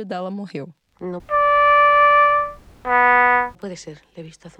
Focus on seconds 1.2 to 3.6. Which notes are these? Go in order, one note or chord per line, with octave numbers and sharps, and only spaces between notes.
D5
B3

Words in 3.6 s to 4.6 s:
pode ser. Le visto hace